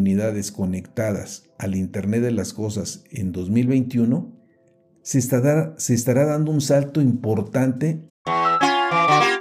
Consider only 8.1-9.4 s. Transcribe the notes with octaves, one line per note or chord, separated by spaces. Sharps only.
E2 C#6
E6
C#4 F4 G#5
E3 D6
D3 F#4
A#3 F4 G4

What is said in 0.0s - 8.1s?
unidades conectadas al Internet de las Cosas en 2021, se estará, dando un salto importante